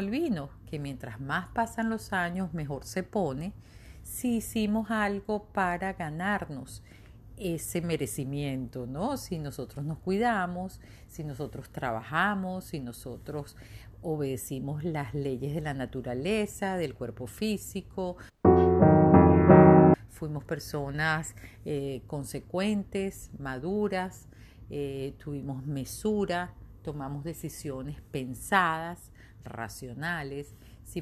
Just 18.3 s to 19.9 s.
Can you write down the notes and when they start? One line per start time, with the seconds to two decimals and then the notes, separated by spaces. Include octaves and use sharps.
18.45 F2 F#4
18.79 D#3 F#3
19.14 F2
19.48 D#3 F#3